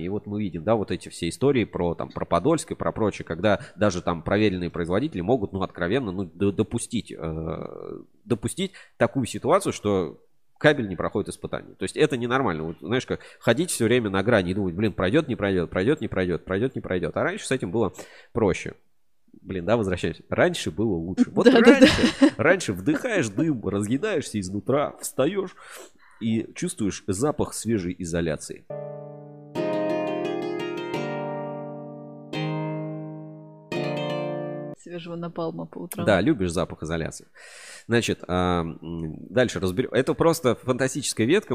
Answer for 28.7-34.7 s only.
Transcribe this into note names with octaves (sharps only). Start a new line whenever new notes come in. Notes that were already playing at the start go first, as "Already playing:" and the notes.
Already playing: D3 G#3 D4
C3 F3 G#3 D#4
D#4
F4
G4
G#4
G#4
A#4
C5
D3 G3 A#3 A#4
D#3 G#3 C5
D3 F3 A#3 D#5
D5
C5
D5